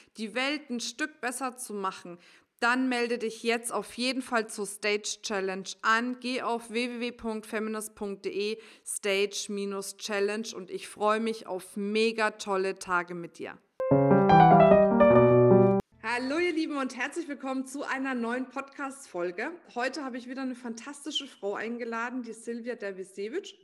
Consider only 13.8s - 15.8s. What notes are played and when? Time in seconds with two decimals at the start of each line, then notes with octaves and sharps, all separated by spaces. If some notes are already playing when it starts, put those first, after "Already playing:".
Already playing: C5
13.91 C#3
14.11 G3
14.29 E3 G5
14.40 F#5
14.51 G3 F5
14.60 E5
14.71 G3 D#5
14.91 A#3
15.00 D5
15.10 B2
15.15 D5
15.30 B2
15.51 G3